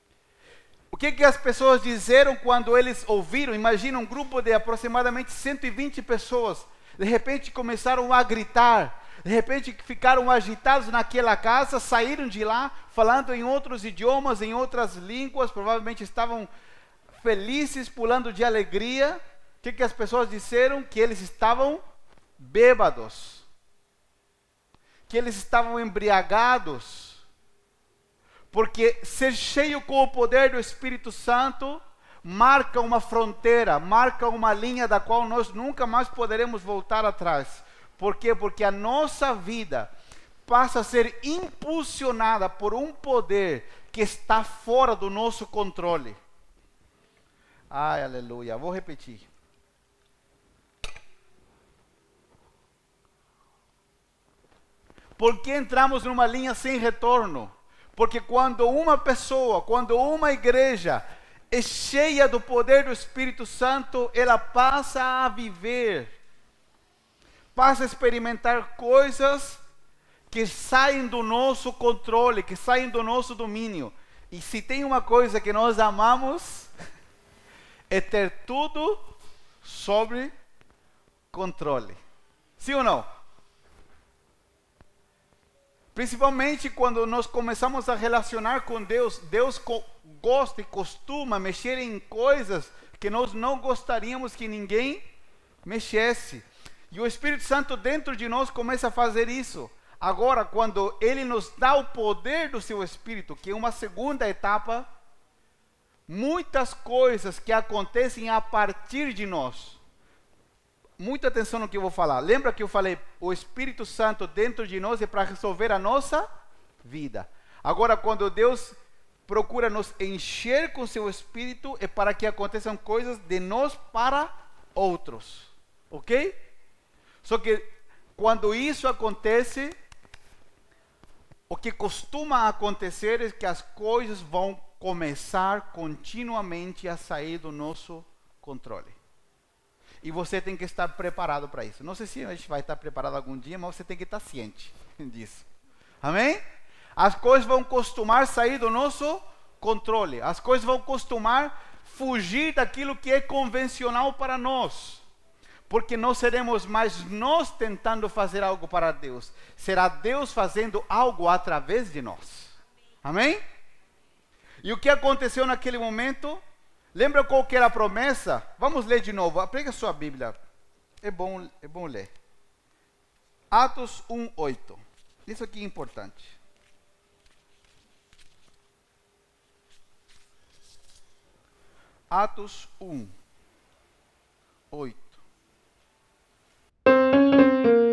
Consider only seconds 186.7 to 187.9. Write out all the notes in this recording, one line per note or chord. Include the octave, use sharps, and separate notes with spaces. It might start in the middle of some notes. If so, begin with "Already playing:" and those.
C4
C#4
C#4
C4
A#3